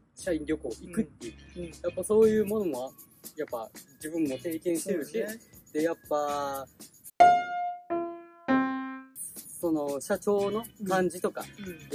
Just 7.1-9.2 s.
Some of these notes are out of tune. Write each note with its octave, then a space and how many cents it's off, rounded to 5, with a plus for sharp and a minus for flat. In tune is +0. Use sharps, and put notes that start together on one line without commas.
F5 +25
F4 -40
C4 +15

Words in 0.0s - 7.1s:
社員旅行行くっていう、うん。やっぱそういうものも、やっぱ自分も経験してるし、そうだねで、やっぱ、